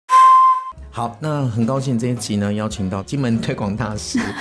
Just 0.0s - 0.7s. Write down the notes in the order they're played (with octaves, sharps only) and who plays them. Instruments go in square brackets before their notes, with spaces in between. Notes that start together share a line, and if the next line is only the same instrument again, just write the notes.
[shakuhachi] C6